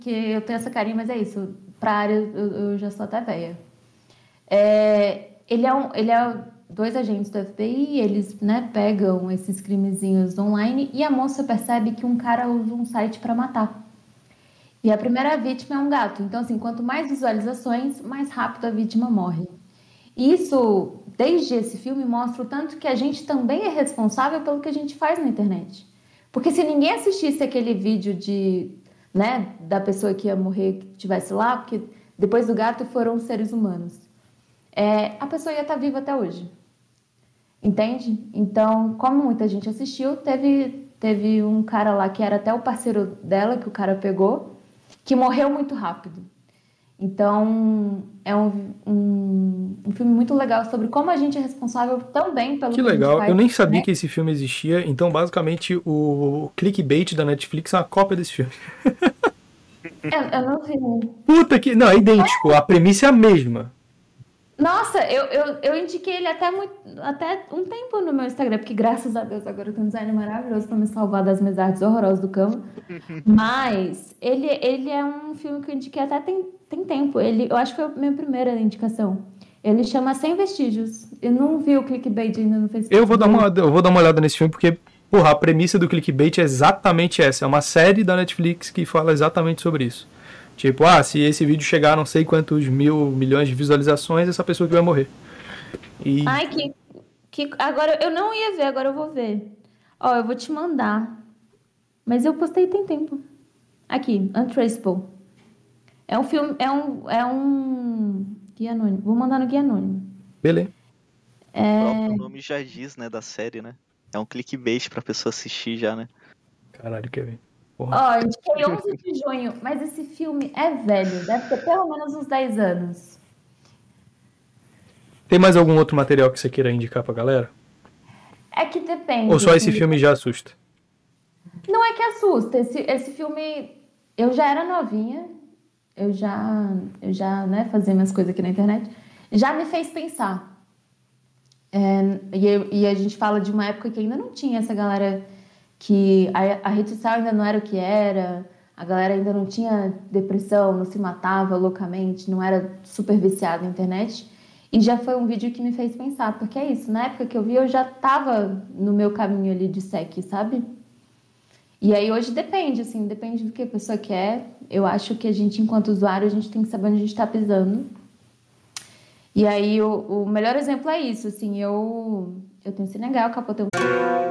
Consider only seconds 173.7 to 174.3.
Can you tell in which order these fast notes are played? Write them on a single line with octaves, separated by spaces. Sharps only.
F3 F#4 B3